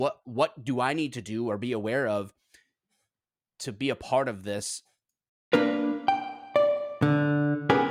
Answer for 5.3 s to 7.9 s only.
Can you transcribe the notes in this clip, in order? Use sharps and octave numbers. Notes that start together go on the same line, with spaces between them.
A#3 D4 A#4 B4
G5
D5
D3
B3 C#4 G4 G#4 A#4 B4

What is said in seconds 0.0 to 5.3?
What what do I need to do or be aware of to be a part of this